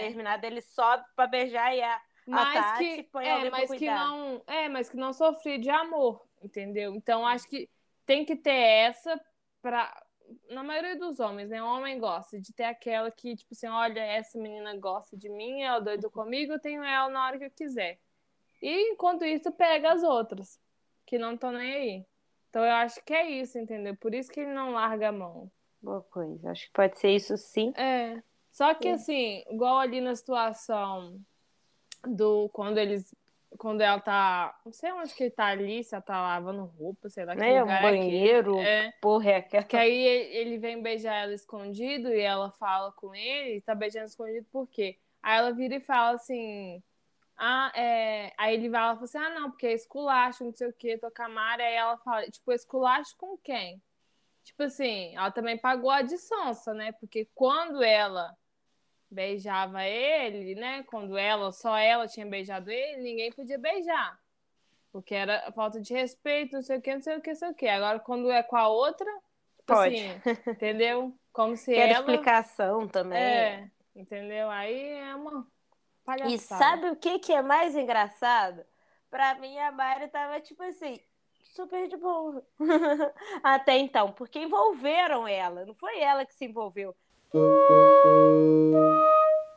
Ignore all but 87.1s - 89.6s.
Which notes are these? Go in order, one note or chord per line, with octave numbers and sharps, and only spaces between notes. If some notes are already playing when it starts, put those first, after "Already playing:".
D#3 C#5
D#3
D#3
D#5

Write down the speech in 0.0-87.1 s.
determinado, ele sobe pra beijar e a, a Mas Tati que, põe é, pra mas que não, é, mas que não sofria de amor, entendeu? Então acho que tem que ter essa para na maioria dos homens, né? O homem gosta de ter aquela que, tipo assim, olha, essa menina gosta de mim, ela é doida comigo, eu tenho ela na hora que eu quiser. E enquanto isso, pega as outras, que não estão nem aí. Então eu acho que é isso, entendeu? Por isso que ele não larga a mão. Boa coisa. Acho que pode ser isso sim. É. Só que Sim. assim, igual ali na situação do quando eles. Quando ela tá. Não sei onde que ele tá ali, se ela tá lavando roupa, sei lá que Né? Um lugar é banheiro, É. porra, é aquela. Que aí ele ele vem beijar ela escondido e ela fala com ele, tá beijando escondido por quê? Aí ela vira e fala assim. Ah, é... Aí ele vai ela fala assim: ah, não, porque é esculacho, não sei o quê, tô com a Mari. Aí ela fala, tipo, esculacho com quem? Tipo assim, ela também pagou a de sonsa, né? Porque quando ela beijava ele, né? Quando ela, só ela tinha beijado ele, ninguém podia beijar. Porque era falta de respeito, não sei o que, não sei o que, não sei o que. Agora, quando é com a outra, tipo Pode. assim, entendeu? Como se Quero ela. explicação também. É, entendeu? Aí é uma palhaçada. E sabe o que, que é mais engraçado? Pra mim, a Mari tava tipo assim, super de boa. Até então, porque envolveram ela, não foi ela que se envolveu.